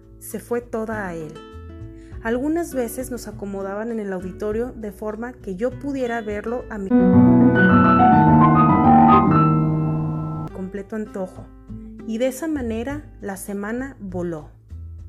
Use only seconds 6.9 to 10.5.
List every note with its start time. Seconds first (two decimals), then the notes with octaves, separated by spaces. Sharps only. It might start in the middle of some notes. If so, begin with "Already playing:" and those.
Already playing: B3
6.99 F#3
7.13 B2
7.26 E4
7.41 B3
7.55 F#3 F#6
7.69 B2 E6
7.83 E4 E6
7.99 A3 F#5
8.12 D#3 A5
8.26 D#2 A5
8.41 E4 C6
8.55 A3 D#6
8.69 D#3 B5
8.84 D#2 G5
8.98 E4 A5
9.08 D#6
9.12 G3 C6
9.27 D#3 E6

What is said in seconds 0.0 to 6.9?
se fue toda a él. Algunas veces nos acomodaban en el auditorio de forma que yo pudiera verlo a mi